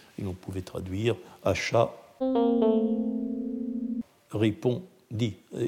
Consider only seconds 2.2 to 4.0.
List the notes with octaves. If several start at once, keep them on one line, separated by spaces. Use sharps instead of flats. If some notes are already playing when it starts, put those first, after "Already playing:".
Already playing: C4
A#3
A3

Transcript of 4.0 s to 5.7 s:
répond, dit